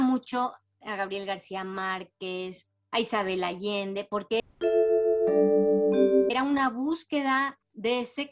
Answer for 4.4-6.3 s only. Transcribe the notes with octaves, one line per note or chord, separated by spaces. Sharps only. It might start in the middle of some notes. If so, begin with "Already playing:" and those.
F4 A4 E5
G3 D4 A4 D5
C4 G4 D5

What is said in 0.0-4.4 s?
mucho a Gabriel García Márquez, a Isabel Allende, porque